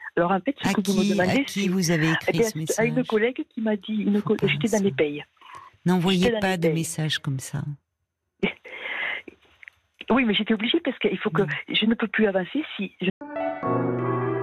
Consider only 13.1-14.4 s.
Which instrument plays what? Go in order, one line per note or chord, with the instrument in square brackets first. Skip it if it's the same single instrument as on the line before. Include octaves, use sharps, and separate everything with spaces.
[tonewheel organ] D4
[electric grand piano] E5 F#5
[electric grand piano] B2 A#4 C#6 [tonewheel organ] F3 B3 C#4
[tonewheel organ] E4 G4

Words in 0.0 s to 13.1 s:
Alors en fait, ce que vous me demandez, à qui vous avez écrit ce message À une collègue qui m'a dit, une j'étais dans les payes. N'envoyez pas de message comme ça. Oui, mais j'étais obligée parce qu'il faut que je ne peux plus avancer si je